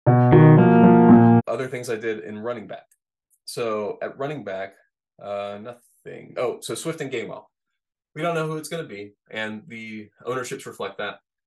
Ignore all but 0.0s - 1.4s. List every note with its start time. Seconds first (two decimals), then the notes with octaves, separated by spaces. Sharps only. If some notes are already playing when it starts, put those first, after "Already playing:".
0.06 B2
0.32 D#3 F#4
0.58 F3 A#3
0.83 F3
1.09 A#2